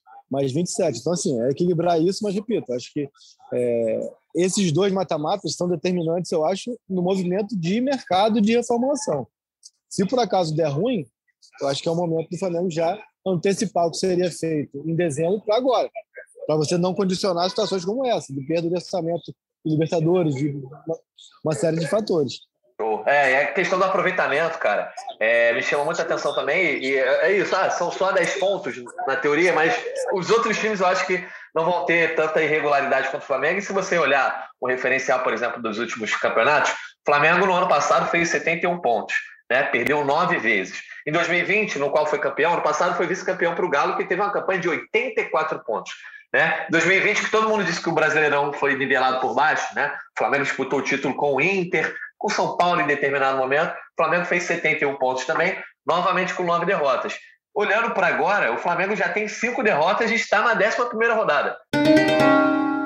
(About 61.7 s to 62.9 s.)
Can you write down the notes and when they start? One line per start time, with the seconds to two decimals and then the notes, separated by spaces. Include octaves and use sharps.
61.73 D4
61.85 D#4
61.96 G4
62.08 C5
62.20 C#4